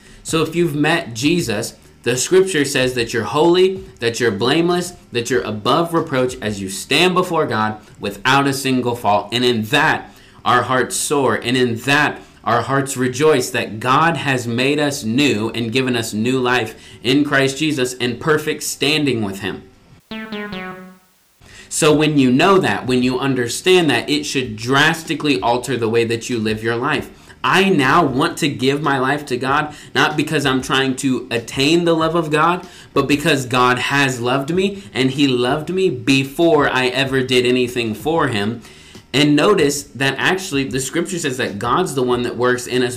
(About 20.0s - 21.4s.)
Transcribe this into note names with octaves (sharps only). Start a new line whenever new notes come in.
A3
G#3
F#3